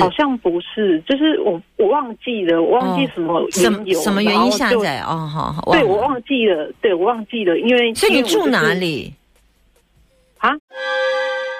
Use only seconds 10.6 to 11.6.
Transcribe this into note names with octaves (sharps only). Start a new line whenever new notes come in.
C5 G#5 A#5 D6 G6 B6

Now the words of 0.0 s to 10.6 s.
好像不是，就是我我忘记了，我忘记什么什么缘由，什么原因？下载？哦，好好，对，我忘记了，对我忘记了，因为所以你住哪里？啊？